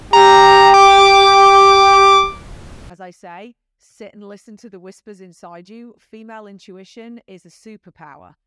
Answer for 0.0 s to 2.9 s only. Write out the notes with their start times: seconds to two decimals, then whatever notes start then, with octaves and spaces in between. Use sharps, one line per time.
0.13 G4 A#5
0.74 D6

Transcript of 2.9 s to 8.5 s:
As I say, sit and listen to the whispers inside you. Female intuition is a superpower.